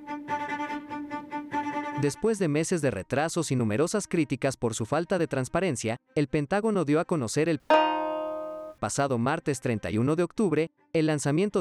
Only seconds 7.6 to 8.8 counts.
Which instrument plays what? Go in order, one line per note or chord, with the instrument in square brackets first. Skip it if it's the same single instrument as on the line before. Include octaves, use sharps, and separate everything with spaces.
[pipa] F3 D#4